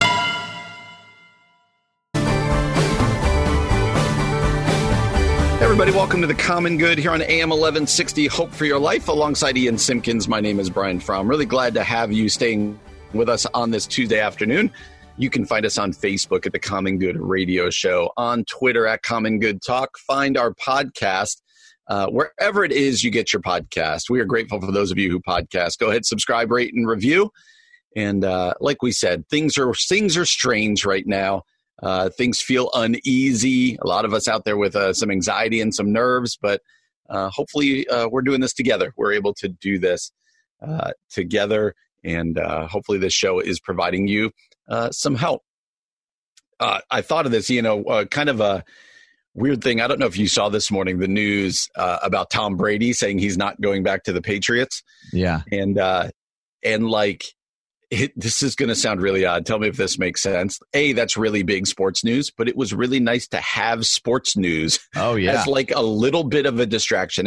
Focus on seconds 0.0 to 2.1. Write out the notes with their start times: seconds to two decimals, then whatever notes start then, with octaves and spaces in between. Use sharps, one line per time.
0.01 F5 B5